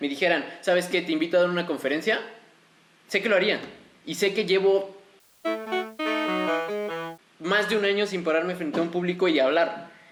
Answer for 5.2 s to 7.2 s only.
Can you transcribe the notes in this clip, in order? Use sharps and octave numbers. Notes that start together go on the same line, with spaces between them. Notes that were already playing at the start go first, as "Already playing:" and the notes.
A3 E4
A3
F#4
D#4
A3
F#3
E3
G#3
E3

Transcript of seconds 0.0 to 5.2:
me dijeran, ¿sabes qué? Te invito a dar una conferencia, sé que lo haría. Y sé que llevo